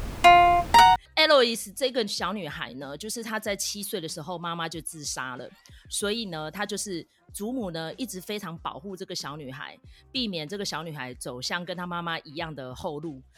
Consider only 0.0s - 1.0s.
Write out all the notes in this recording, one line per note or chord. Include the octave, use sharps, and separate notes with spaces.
F4
F#5 A#5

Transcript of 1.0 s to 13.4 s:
Eloise 这个小女孩呢，就是她在七岁的时候，妈妈就自杀了，所以呢，她就是。祖母呢一直非常保护这个小女孩，避免这个小女孩走向跟她妈妈一样的后路。